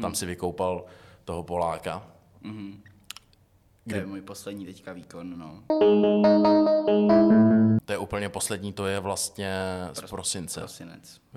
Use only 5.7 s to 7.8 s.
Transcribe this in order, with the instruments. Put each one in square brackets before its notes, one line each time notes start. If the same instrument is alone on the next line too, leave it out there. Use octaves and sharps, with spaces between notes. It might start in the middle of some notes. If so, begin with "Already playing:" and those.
Already playing: [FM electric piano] D#4
G#3
G#3
D#4
D#4
D#4
G#3
E4
A2
A2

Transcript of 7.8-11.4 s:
To je úplně poslední, to je vlastně z prosince. Prosinec.